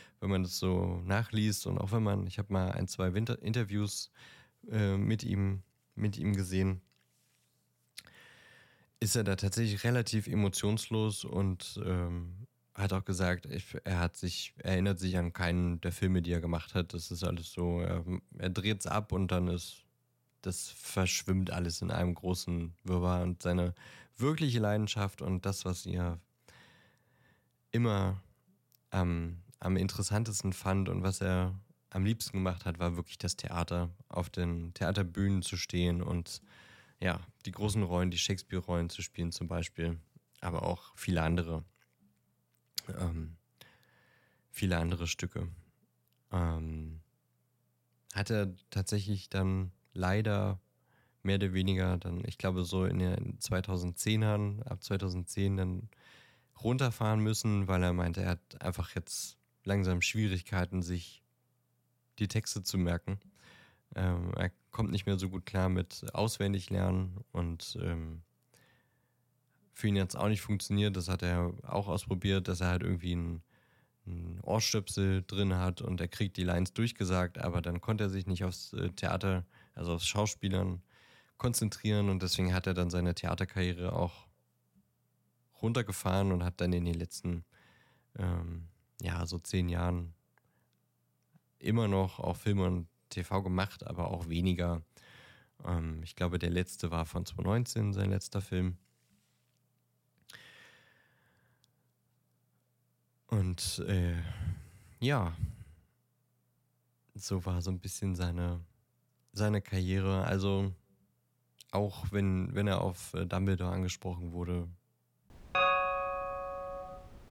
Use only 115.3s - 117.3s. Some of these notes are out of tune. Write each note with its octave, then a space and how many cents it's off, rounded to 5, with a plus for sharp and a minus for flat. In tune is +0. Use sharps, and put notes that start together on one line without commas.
C#5 +0 F#5 +0 D#6 +10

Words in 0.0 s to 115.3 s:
wenn man das so nachliest und auch wenn man, ich habe mal ein, zwei Winter Interviews äh, mit, ihm, mit ihm gesehen, ist er da tatsächlich relativ emotionslos und ähm, hat auch gesagt, er hat sich, erinnert sich an keinen der Filme, die er gemacht hat. Das ist alles so, er, er dreht es ab und dann ist, das verschwimmt alles in einem großen Wirrwarr. Und seine wirkliche Leidenschaft und das, was er immer am, am interessantesten fand und was er am liebsten gemacht hat, war wirklich das Theater, auf den Theaterbühnen zu stehen und ja, die großen Rollen, die Shakespeare-Rollen zu spielen zum Beispiel, aber auch viele andere ähm, viele andere Stücke. Ähm, hat er tatsächlich dann leider mehr oder weniger dann, ich glaube, so in den 2010ern, ab 2010 dann runterfahren müssen, weil er meinte, er hat einfach jetzt langsam Schwierigkeiten, sich die Texte zu merken. Ähm, er kommt nicht mehr so gut klar mit auswendig lernen und ähm, für ihn jetzt auch nicht funktioniert. Das hat er auch ausprobiert, dass er halt irgendwie ein, ein Ohrstöpsel drin hat und er kriegt die Lines durchgesagt, aber dann konnte er sich nicht aufs äh, Theater, also aufs Schauspielern konzentrieren und deswegen hat er dann seine Theaterkarriere auch runtergefahren und hat dann in den letzten, ähm, ja, so zehn Jahren immer noch auch Filme und TV gemacht, aber auch weniger. Ähm, ich glaube, der letzte war von 2019, sein letzter Film. Und äh, ja, so war so ein bisschen seine, seine Karriere. Also auch wenn, wenn er auf äh, Dumbledore angesprochen wurde,